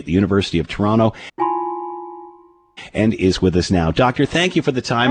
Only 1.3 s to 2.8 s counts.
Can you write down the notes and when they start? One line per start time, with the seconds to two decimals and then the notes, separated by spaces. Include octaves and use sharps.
1.38 E4 F4 G#5 A5 B5 C6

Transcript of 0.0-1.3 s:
the University of Toronto,